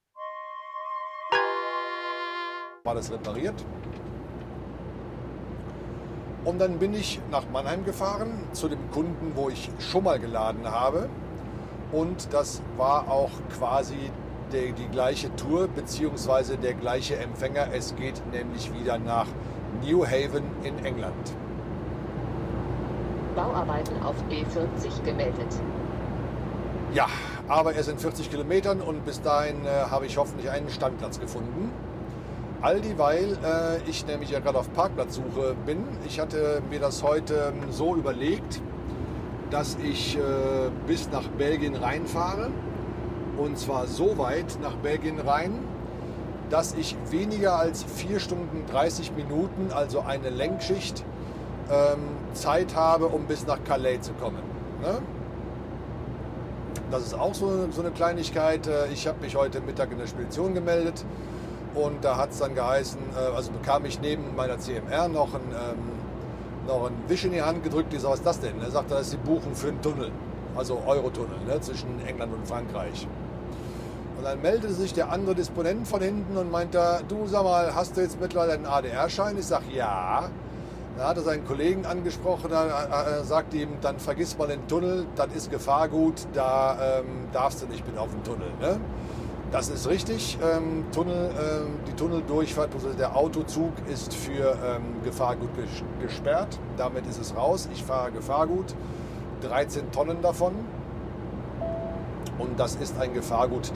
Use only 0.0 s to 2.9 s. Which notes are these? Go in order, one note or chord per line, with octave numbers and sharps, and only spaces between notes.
D#5 C6 C#6
F4 G4 B4 G#5 A#5 G#6